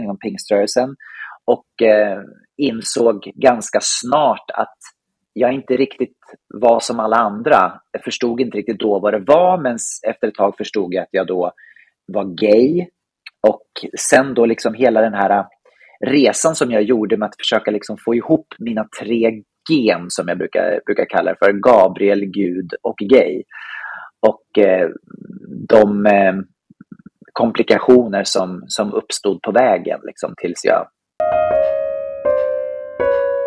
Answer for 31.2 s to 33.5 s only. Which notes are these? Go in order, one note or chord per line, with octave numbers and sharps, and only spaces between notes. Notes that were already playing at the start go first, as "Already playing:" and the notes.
Already playing: D#5 F5
D#5 F5
C#5 D#5
C5 D5
B4 C#5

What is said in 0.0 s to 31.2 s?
inom pingströrelsen och eh, insåg ganska snart att jag inte riktigt var som alla andra. Jag förstod inte riktigt då vad det var, men efter ett tag förstod jag att jag då var gay. Och sen då liksom hela den här eh, resan som jag gjorde med att försöka liksom få ihop mina tre gen som jag brukar, brukar kalla det för, Gabriel, Gud och gay. Och eh, de eh, komplikationer som, som uppstod på vägen liksom, tills jag